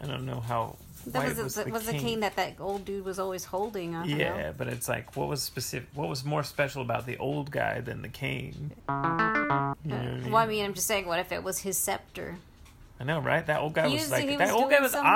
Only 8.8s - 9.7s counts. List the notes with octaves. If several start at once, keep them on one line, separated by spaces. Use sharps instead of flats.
C#3
E3
A3
D4
C#3